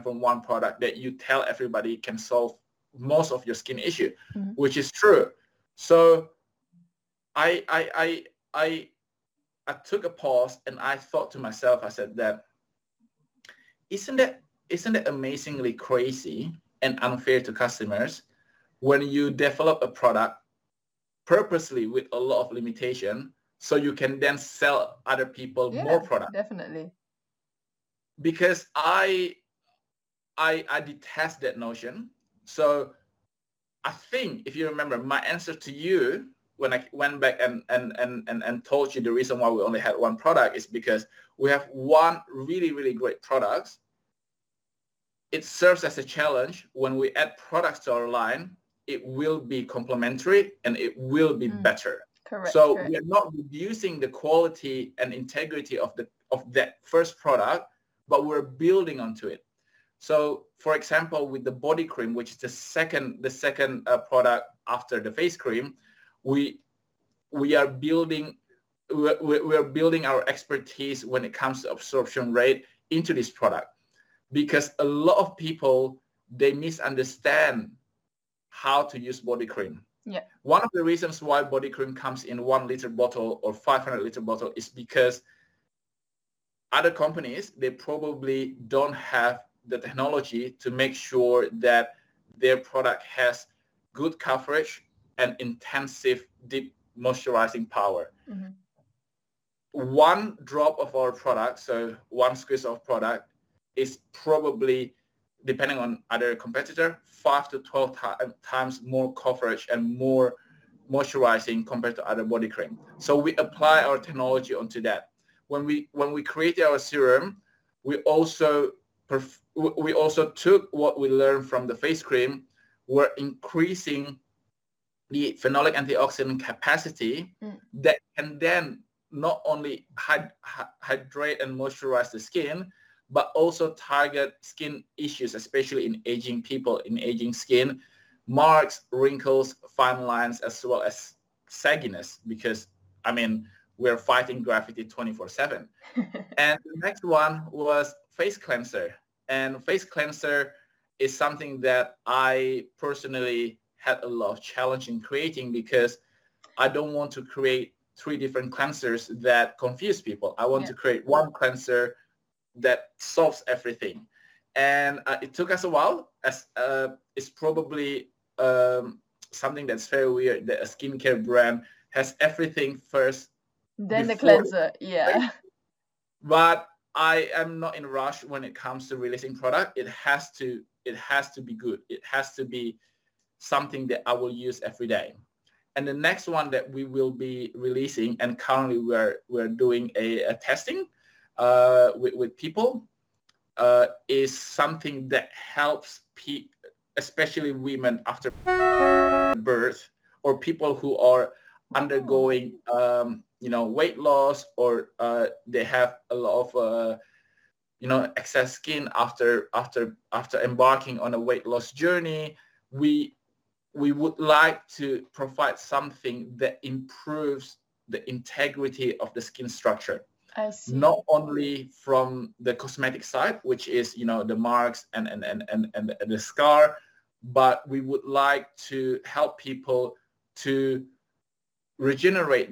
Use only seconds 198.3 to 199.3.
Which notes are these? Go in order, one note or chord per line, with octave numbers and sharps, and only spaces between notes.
F#4 F#5
E5
D#5
C#4 E5
C#4